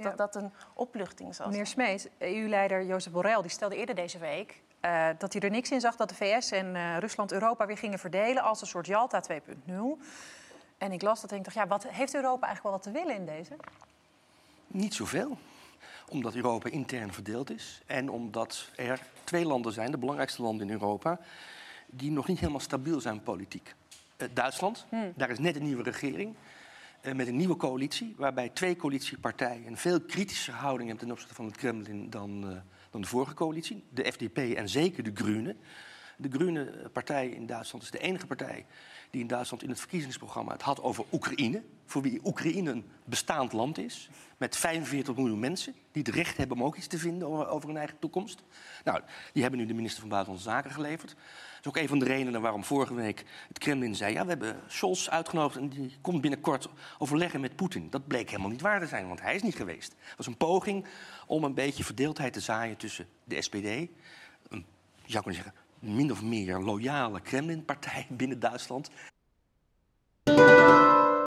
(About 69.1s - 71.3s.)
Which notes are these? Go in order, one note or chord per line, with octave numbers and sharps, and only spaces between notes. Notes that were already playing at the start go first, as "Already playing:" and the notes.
D4
B4
D4
E5
C5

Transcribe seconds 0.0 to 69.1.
Dat dat een opluchting zal Meneer zijn. Smeet, EU-leider Jozef Borrell die stelde eerder deze week eh, dat hij er niks in zag dat de VS en eh, Rusland Europa weer gingen verdelen als een soort Jalta 2.0. En ik las dat en ik dacht, ja, wat heeft Europa eigenlijk wel wat te willen in deze? Niet zoveel. Omdat Europa intern verdeeld is. En omdat er twee landen zijn, de belangrijkste landen in Europa, die nog niet helemaal stabiel zijn politiek. Eh, Duitsland, daar is net een nieuwe regering. eh, met een nieuwe coalitie, waarbij twee coalitiepartijen een veel kritischer houding hebben ten opzichte van het Kremlin dan, eh, dan de vorige coalitie. De FDP en zeker de Groenen. De Groene partij in Duitsland is de enige partij die in Duitsland in het verkiezingsprogramma het had over Oekraïne. Voor wie Oekraïne een bestaand land is. Met 45 miljoen mensen die het recht hebben om ook iets te vinden over, hun eigen toekomst. Nou, die hebben nu de minister van Buitenlandse Zaken geleverd. Dat is ook een van de redenen waarom vorige week het Kremlin zei... ja, we hebben Scholz uitgenodigd en die komt binnenkort overleggen met Poetin. Dat bleek helemaal niet waar te zijn, want hij is niet geweest. Het was een poging om een beetje verdeeldheid te zaaien tussen de SPD... een, zou ik kunnen zeggen, min of meer loyale Kremlin-partij binnen Duitsland...